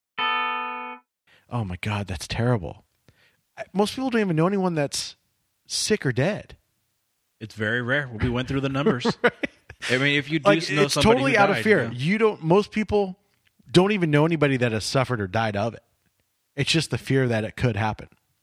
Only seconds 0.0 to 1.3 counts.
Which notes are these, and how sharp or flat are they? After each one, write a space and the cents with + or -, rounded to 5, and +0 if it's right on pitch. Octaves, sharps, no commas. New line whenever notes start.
B3 +0 A4 +0